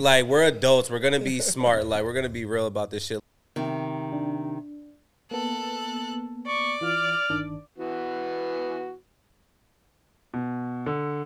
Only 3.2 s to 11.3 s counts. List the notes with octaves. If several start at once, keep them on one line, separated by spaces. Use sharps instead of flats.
C3 D#3
D4
A#3 B3 A4 F#6
D5 C#6
E3 F4 F6
G1 D#3 D4
E3 B3 F#4
B2
D3